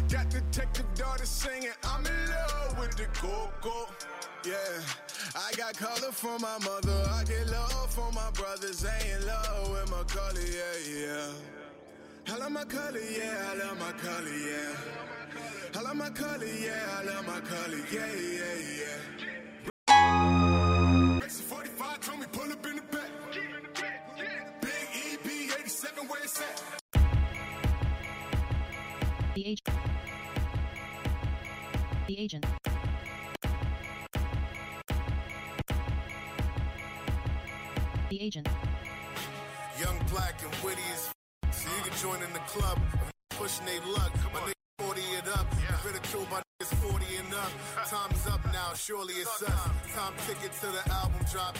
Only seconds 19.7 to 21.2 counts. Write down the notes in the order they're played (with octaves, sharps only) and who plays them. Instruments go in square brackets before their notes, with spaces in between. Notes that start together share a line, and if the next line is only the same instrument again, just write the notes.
[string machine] F2 D#6 [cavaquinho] G#5 B5 C#6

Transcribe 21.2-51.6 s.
Racing 45, told me pull up in the back. Big EB 87, where it's at. The age. The agent. The agent. Young, black, and witty as so you can join in the club. Pushing they luck, 40 and up. Ridicule my niggas 40 and up. Time's up now, surely it's us. Time ticket to the album drop.